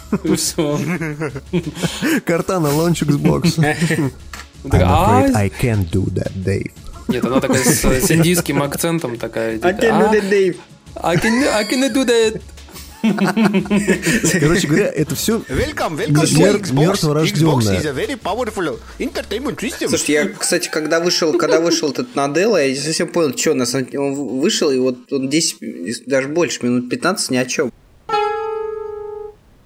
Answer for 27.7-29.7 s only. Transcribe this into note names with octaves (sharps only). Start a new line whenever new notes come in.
G#4 A4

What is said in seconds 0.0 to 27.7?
Все. Картана Launch Xbox. I'm afraid «А?» I can't do that, Dave. Нет, она такая с, с индийским акцентом такая. типа, I can do «А, that, Dave. I can, I can do that. Короче говоря, это все Welcome, welcome Xbox. мертворожденная. Xbox is a very powerful entertainment system. Слушайте, я, кстати, когда вышел, когда вышел этот Наделла, я не совсем понял, что на самом деле он вышел, и вот он 10, даже больше, минут 15 ни о чем